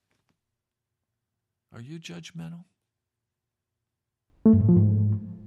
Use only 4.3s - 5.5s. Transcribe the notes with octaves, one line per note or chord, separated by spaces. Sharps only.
A3
G2
A2
F3
G#2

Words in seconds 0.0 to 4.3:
Are you judgmental?